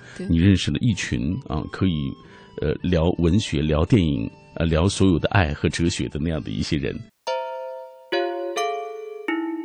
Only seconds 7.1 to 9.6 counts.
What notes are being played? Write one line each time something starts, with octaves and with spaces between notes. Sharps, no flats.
C5 E5 A#5
F4 G4 C#5 F5
G#4 A4 F5 D6 D7
D#4 E4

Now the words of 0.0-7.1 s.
对你认识了一群啊，可以呃聊文学、聊电影、呃聊所有的爱和哲学的那样的一些人